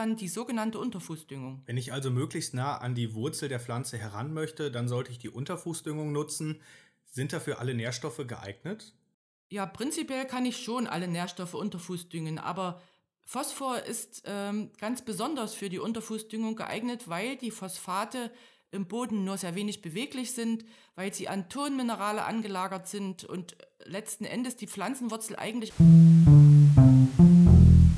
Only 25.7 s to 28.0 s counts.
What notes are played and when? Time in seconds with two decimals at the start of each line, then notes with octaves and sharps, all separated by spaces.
25.80 E3
26.27 D3
26.77 C3
27.19 F3
27.46 E1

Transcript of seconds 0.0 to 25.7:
dann die sogenannte Unterfußdüngung. Wenn ich also möglichst nah an die Wurzel der Pflanze heran möchte, dann sollte ich die Unterfußdüngung nutzen. Sind dafür alle Nährstoffe geeignet? Ja, prinzipiell kann ich schon alle Nährstoffe unterfuß düngen, aber Phosphor ist ähm, ganz besonders für die Unterfußdüngung geeignet, weil die Phosphate im Boden nur sehr wenig beweglich sind, weil sie an Tonminerale angelagert sind und letzten Endes die Pflanzenwurzel eigentlich